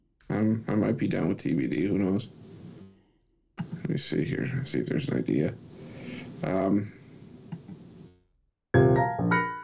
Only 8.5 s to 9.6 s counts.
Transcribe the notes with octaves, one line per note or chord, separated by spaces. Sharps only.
D#1 C3 F4 G#6
F5 A5 A#5 A#6
A#1
B5 F6 F#6 A#6 C#7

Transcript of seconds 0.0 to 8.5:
Um, I might be down with TBD. Who knows? Let me see here. See if there's an idea. Um,